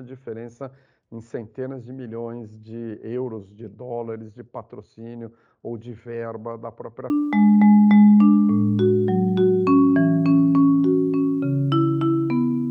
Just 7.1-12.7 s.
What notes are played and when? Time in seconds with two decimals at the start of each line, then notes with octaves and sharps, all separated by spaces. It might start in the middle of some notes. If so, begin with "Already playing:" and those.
Already playing: D4
7.33 G#3
7.62 G#3
7.91 G#3
8.20 D4
8.49 A2
8.79 F#4
9.08 F#3
9.37 F#4
9.67 C#4
9.96 E3
10.26 C#4
10.55 C#4
10.84 F#4
11.14 C#4
11.42 C#3
11.72 E4
12.01 E4
12.30 B3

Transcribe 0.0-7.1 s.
diferença em centenas de milhões de euros, de dólares de patrocínio ou de verba da própria